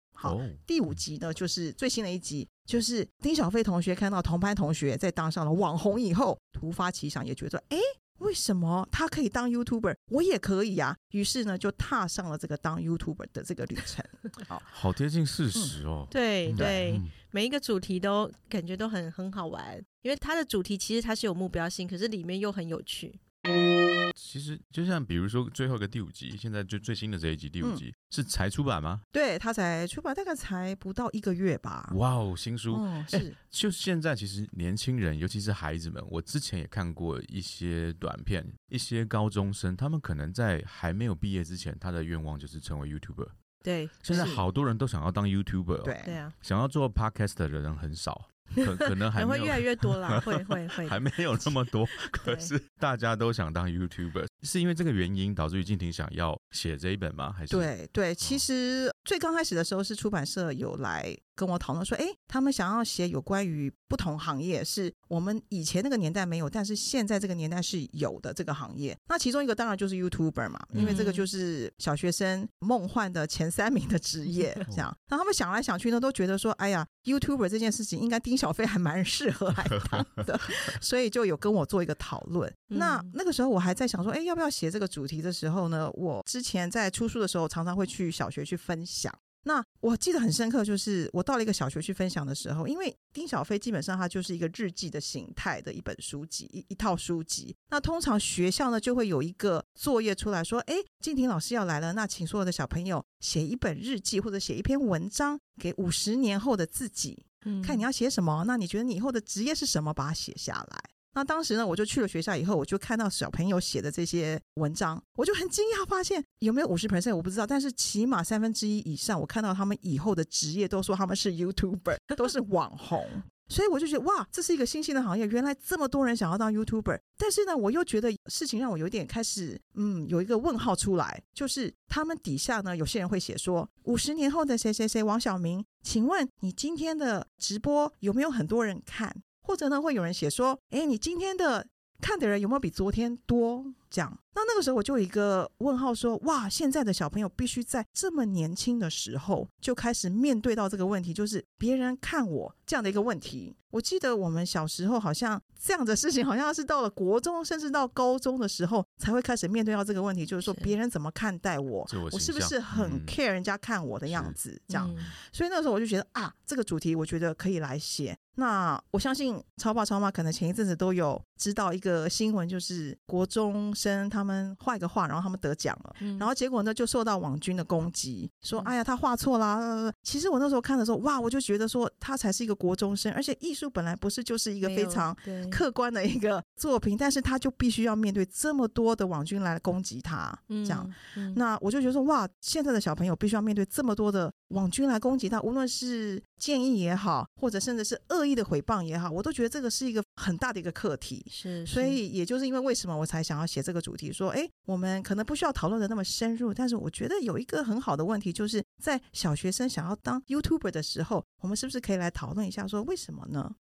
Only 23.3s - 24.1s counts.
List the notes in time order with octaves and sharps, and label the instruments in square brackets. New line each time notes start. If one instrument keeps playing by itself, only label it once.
[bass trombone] F3 [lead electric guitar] D#5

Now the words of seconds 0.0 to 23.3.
好，哦，第五集呢，就是最新的一集，就是丁小飞同学看到同班同学在当上了网红以后，突发奇想，也觉得，哎，为什么他可以当 YouTuber，我也可以啊？于是呢，就踏上了这个当 YouTuber 的这个旅程。好，好贴近事实哦。嗯对对，嗯每一个主题都感觉都很很好玩，因为它的主题其实它是有目标性，可是里面又很有趣。